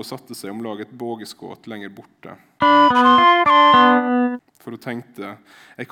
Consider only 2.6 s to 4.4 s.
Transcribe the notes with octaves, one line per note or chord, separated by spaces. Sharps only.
D4 B5
B3 B5
C6
F4
D4 C6 D6
B3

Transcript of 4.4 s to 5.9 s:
for hun tenkte jeg